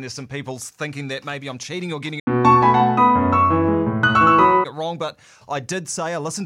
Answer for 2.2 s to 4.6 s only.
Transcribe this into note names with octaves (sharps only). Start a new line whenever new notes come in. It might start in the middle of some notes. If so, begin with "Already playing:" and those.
B2
B2 A5 C#6
A3 G#5 B5
F#5 A5
A3
B3 B5 D#6
F#2
F#2 C#6 E6
E3
G#3
A2
A2 D#6 F#6
C#6 E6
E3
C#6 E6
F#3 B5 D#6